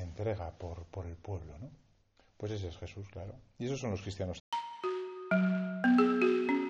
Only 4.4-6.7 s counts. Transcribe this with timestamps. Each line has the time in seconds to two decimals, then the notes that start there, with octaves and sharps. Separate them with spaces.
4.53 A#5
4.84 F#4
5.31 F#3
5.84 B3
5.98 G#4
6.22 F#4
6.49 C#4